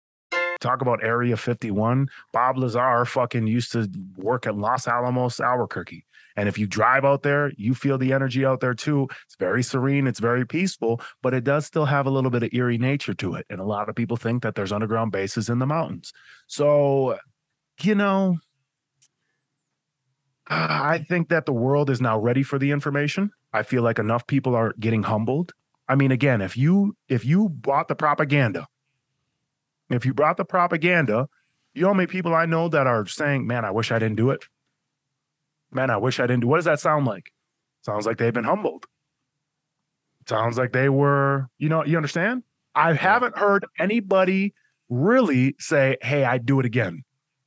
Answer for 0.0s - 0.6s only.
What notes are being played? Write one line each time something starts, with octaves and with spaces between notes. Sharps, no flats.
F4 C5 F5 A5